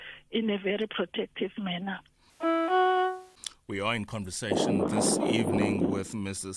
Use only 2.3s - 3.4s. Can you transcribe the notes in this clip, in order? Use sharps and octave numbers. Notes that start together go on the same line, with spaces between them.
E4
F#4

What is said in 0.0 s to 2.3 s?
in a very protective manner.